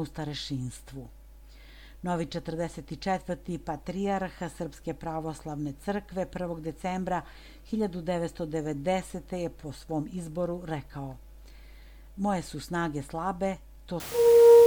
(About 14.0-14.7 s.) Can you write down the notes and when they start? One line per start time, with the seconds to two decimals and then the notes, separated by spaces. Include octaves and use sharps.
14.12 A#4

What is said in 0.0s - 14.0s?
starešinstvu. Novi 44. patrijarha Srpske pravoslavne crkve 1. decembra 1990. je po svom izboru rekao Moje su snage slabe, to